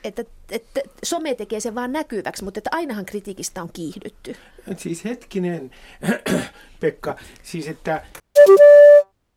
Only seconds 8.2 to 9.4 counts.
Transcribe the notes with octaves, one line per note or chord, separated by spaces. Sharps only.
D5
G4
D5